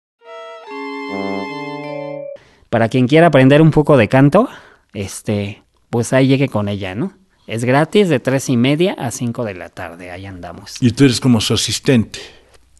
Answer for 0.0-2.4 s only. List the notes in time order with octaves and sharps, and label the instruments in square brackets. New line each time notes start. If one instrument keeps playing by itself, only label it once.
[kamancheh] A#4 E5
[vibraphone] C#4 G#4 [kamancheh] A5 C6
[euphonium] G2
D3
[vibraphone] C#5 D5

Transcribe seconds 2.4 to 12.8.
Para quien quiera aprender un poco de canto, este, pues ahí llegue con ella, ¿no? Es gratis de tres y media a 5 de la tarde, ahí andamos. Y tú eres como su asistente.